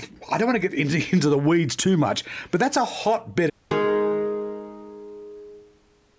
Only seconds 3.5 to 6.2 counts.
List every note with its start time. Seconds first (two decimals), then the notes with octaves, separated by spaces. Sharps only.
3.71 G#3 D#4 G#4 A#4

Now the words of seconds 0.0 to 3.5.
I don't want to get into, into the weeds too much, but that's a hotbed